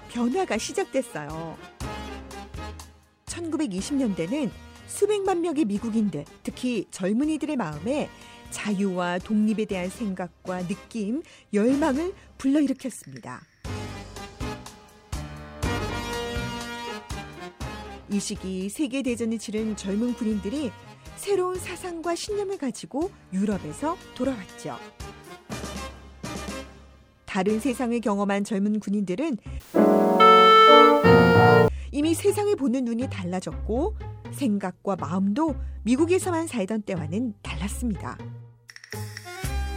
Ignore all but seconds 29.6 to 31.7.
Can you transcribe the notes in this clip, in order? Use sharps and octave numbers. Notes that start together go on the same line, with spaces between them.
F#3 G#3 A#3 D4 E4
A4 E6
A#3 D4
F2 B2 A#3 A#4
A#1 D3